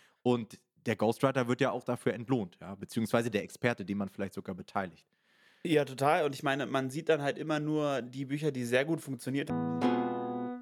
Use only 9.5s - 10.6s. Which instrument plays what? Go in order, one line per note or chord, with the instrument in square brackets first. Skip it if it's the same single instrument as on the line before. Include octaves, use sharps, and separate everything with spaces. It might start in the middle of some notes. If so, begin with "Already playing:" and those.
Already playing: [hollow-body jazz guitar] A2 E3 G#3 [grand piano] B3
[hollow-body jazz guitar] B2 G#3 C4 F4 G#4 [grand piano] B3